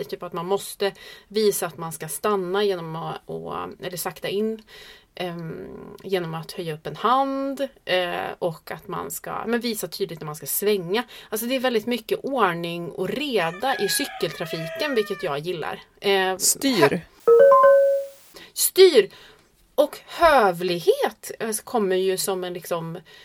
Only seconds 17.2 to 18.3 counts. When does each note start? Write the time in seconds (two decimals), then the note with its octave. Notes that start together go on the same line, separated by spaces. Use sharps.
17.28 A#4
17.39 C#5
17.51 C6
17.63 C#5